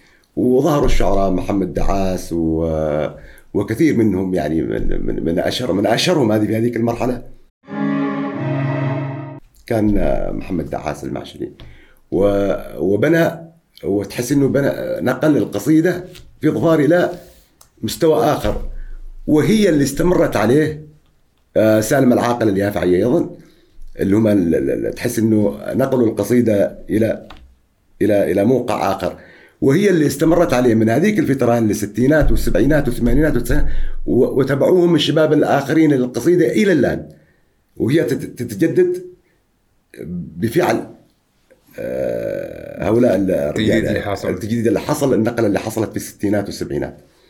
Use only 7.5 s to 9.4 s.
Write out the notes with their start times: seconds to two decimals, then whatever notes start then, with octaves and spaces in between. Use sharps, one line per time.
7.68 D#3 G#3 C#4 D5
8.36 A#2 C#3 D#4 E5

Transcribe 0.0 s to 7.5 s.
وظهروا الشعراء محمد دعاس و وكثير منهم يعني من من, من اشهر من أشهرهم هذه في هذيك المرحلة